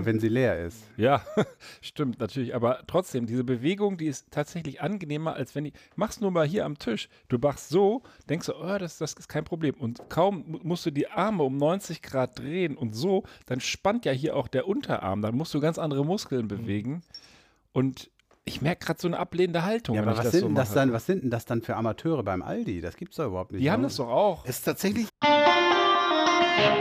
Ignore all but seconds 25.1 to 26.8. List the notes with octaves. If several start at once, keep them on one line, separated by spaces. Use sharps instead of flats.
D4
F4
G4
F4
D#4
F4
F4
G#3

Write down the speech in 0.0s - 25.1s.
Ja, wenn sie leer ist. Ja, stimmt natürlich. Aber trotzdem, diese Bewegung, die ist tatsächlich angenehmer, als wenn ich. Mach's nur mal hier am Tisch. Du machst so, denkst du, oh, das, das ist kein Problem. Und kaum mu- musst du die Arme um 90 Grad drehen und so, dann spannt ja hier auch der Unterarm. Dann musst du ganz andere Muskeln bewegen. Und Ich merke gerade so eine ablehnende Haltung. Ja, wenn aber ich was, das sind so denn das mache. dann, was sind denn das dann für Amateure beim Aldi? Das gibt's doch überhaupt nicht. Die haben ne? das doch auch. Es ist tatsächlich.